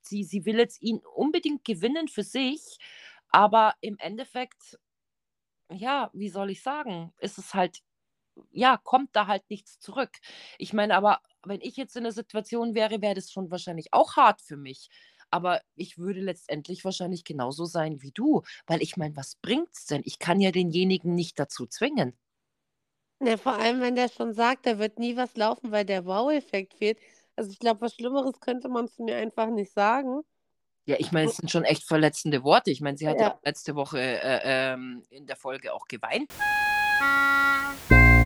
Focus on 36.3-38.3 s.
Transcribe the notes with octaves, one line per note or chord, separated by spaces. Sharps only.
G#5
C#4
A#1 C5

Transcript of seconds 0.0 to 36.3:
Sie, sie will jetzt ihn unbedingt gewinnen für sich, aber im Endeffekt, ja, wie soll ich sagen, ist es halt, ja, kommt da halt nichts zurück. Ich meine, aber wenn ich jetzt in der Situation wäre, wäre das schon wahrscheinlich auch hart für mich. Aber ich würde letztendlich wahrscheinlich genauso sein wie du, weil ich meine, was bringt's denn? Ich kann ja denjenigen nicht dazu zwingen. Ne, vor allem, wenn der schon sagt, da wird nie was laufen, weil der Wow-Effekt fehlt. Also ich glaube, was Schlimmeres könnte man zu mir einfach nicht sagen. Ja, ich meine, es sind schon echt verletzende Worte. Ich meine, sie hat ja, ja letzte Woche äh, ähm, in der Folge auch geweint